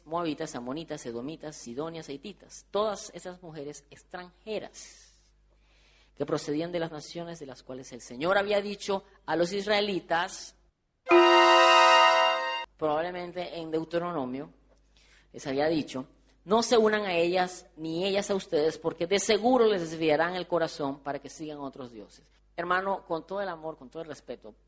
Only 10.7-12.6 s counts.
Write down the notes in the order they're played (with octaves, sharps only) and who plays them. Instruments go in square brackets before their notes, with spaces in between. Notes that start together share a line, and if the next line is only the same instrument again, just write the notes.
[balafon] F4 [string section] C5 A#5 [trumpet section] E5 F#5 B5 [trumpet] D#6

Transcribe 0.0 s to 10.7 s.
moabitas, amonitas, edomitas, sidonias, haititas, todas esas mujeres extranjeras que procedían de las naciones de las cuales el Señor había dicho a los israelitas,